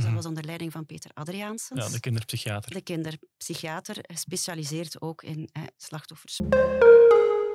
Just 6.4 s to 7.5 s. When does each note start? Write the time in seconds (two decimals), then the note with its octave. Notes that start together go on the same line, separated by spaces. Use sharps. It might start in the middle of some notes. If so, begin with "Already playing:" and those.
Already playing: D#2 D3 F3 G#3
6.52 C5
6.82 A#4
7.11 G#4